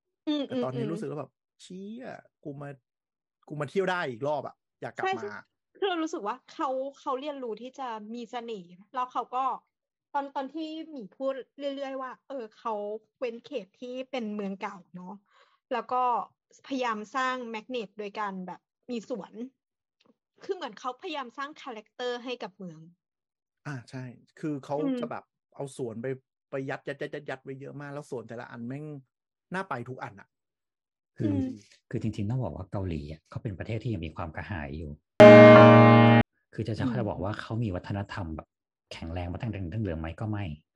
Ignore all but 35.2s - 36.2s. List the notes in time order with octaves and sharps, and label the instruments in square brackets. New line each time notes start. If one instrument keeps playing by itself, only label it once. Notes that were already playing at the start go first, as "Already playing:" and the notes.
Already playing: [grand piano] A#2 G#3 D#4
A#2